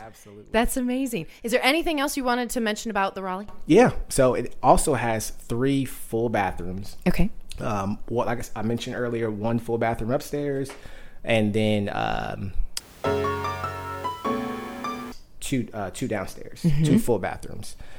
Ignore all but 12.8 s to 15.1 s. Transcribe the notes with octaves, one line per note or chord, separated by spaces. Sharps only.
F#2 C#3 G#3 C#4 E5
C#6
D6
E6
B5
C#2 B2 A3 C#4 C#6
D6